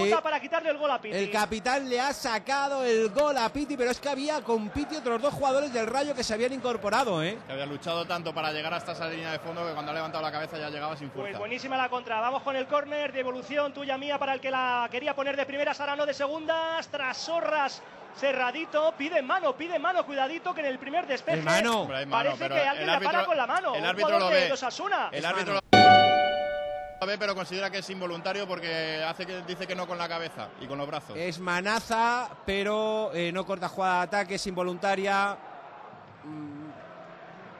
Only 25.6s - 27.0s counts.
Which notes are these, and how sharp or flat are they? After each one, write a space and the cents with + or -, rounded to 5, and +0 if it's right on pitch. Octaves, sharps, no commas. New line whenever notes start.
D5 +0 F#5 +0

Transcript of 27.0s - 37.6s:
lo ve, pero considera que es involuntario porque hace que dice que no con la cabeza y con los brazos. Es manaza, pero eh, no corta jugada de ataque, es involuntaria.